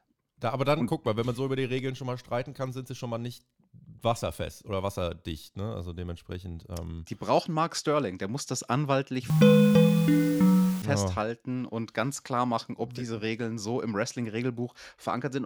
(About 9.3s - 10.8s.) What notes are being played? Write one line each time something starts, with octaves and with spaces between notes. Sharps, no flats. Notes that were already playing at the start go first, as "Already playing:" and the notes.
Already playing: D#3
G#3 B4
E3 B4
D4
F#3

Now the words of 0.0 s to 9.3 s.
Da, aber dann und, guck mal, wenn man so über die Regeln schon mal streiten kann, sind sie schon mal nicht wasserfest oder wasserdicht, ne? Also dementsprechend. Ähm die brauchen Mark Sterling, der muss das anwaltlich ja.